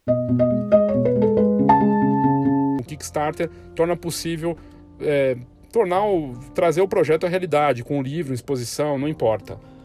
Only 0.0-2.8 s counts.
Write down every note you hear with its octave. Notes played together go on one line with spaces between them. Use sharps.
B2 D#5
B2
D#5
G#3
G#3 D#5
C#5
B2
B4
G#3
A4
G#3 B4
C#3
A5
G#3
C#3
C#3
C#3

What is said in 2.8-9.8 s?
o Kickstarter, torna possível é, tornar o, trazer o projeto à realidade, com livro, exposição, não importa.